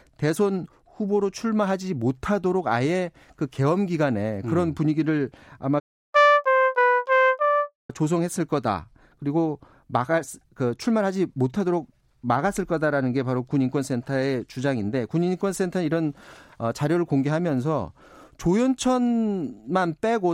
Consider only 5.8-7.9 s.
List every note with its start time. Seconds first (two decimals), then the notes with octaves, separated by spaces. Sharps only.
6.15 D5
6.46 C5
6.77 B4
7.09 C5
7.40 D5